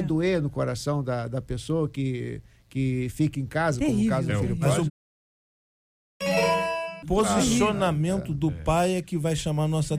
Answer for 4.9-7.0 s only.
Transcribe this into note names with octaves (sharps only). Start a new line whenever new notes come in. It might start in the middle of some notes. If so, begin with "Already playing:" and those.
C#5
C#4
E5
A#4
E4